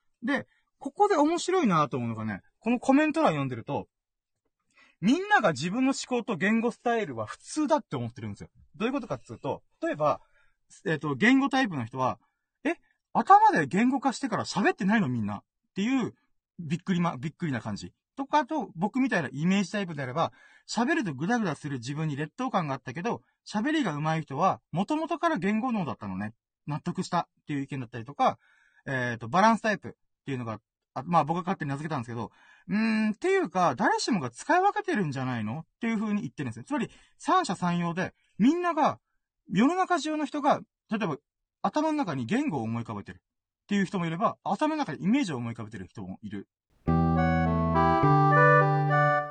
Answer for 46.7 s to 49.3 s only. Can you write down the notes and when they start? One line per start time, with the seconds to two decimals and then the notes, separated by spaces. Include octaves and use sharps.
46.87 E2 G4
47.16 C#5 F#5
47.45 A3
47.74 E4 G4
48.03 D3 G4
48.31 B4 D5
48.61 G4
48.90 D5 F#5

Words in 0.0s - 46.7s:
で、ここで面白いなと思うのがね、このコメント欄読んでると、みんなが自分の思考と言語スタイルは普通だって思ってるんですよ。どういうことかっていうと、例えば、えっ、ー、と、言語タイプの人は、え、頭で言語化してから喋ってないの？みんなっていう、びっくりま、びっくりな感じ。とかあと、僕みたいなイメージタイプであれば、喋るとグダグダする自分に劣等感があったけど、喋りが上手い人は、元々から言語能だったのね。納得したっていう意見だったりとか、えっ、ー、と、バランスタイプっていうのが、あまあ僕が勝手に名付けたんですけど、うーん、っていうか、誰しもが使い分けてるんじゃないの？っていう風に言ってるんですよ。つまり、三者三様で、みんなが、世の中中の人が、例えば、頭の中に言語を思い浮かべてるっていう人もいれば、頭の中にイメージを思い浮かべてる人もいる。